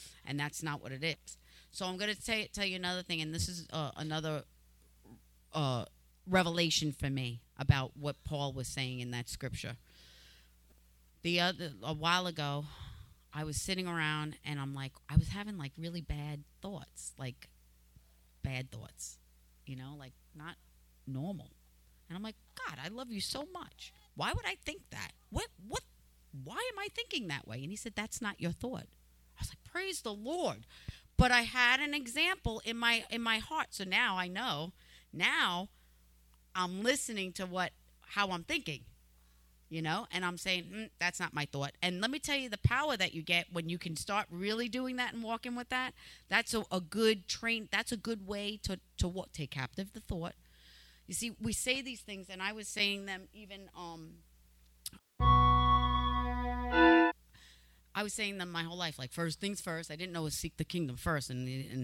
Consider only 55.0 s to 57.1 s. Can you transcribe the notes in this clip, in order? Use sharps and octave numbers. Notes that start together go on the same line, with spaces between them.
B1 B3 C#6
E4 B4 F5 A5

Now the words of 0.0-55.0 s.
and that's not what it is. So I'm going to tell, tell you another thing, and this is uh, another uh, revelation for me about what Paul was saying in that scripture. The other a while ago, I was sitting around and I'm like, I was having like really bad thoughts, like bad thoughts, you know, like not normal. And I'm like, God, I love you so much. Why would I think that? What, what, why am I thinking that way? And he said, That's not your thought. I was like, Praise the Lord. But I had an example in my in my heart. So now I know. Now I'm listening to what how I'm thinking you know and i'm saying mm, that's not my thought and let me tell you the power that you get when you can start really doing that and walking with that that's a, a good train that's a good way to to what take captive the thought you see we say these things and i was saying them even um